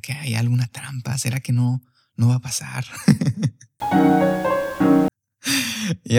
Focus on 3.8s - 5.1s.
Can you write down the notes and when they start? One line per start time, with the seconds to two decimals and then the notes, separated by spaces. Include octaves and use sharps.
3.82 G#5
3.91 D#3 F#3 C#4 F#5
4.21 C#5
4.44 C5
4.50 C#5
4.80 D#3 F#3 C#4